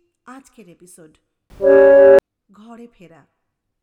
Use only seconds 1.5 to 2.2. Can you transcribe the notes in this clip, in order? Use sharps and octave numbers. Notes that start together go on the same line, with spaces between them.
G3 C#4 G4 C#5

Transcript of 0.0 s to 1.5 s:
আজকের এপিসোড